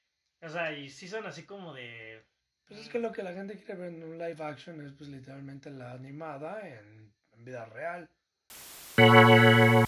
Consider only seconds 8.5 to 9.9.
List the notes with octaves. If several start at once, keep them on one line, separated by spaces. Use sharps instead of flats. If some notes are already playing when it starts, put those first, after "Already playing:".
A#2 A4 C#5 F#5 B5